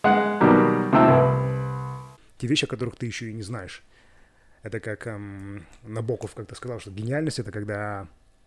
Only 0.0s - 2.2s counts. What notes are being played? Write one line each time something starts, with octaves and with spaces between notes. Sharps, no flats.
G#3 F#5
B2 D#3 F#3 G3 A#3
C3 F3 A3 D#4 G5 E6
C2 B4